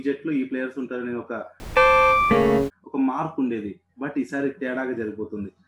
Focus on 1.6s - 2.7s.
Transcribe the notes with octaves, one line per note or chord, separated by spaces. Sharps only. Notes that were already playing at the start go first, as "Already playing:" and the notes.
C5 A5 D6
C#3 A3 A#3 C#4